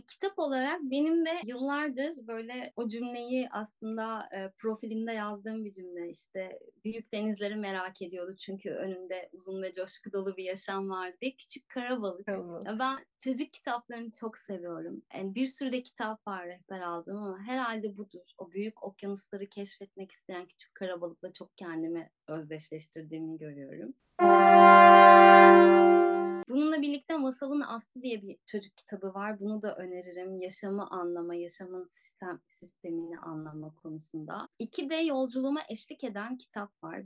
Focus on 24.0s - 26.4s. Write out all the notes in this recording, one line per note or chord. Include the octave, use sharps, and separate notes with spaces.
G3 F4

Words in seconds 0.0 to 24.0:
Kitap olarak benim de yıllardır böyle o cümleyi aslında e, profilimde yazdığım bir cümle. İşte büyük denizleri merak ediyordu çünkü önünde uzun ve coşku dolu bir yaşam vardı diye. Küçük Karabalık. Ya Ben çocuk kitaplarını çok seviyorum. Yani bir sürü de kitap var rehber aldım ama herhalde budur. O büyük okyanusları keşfetmek isteyen küçük karabalıkla çok kendimi özdeşleştirdiğimi görüyorum.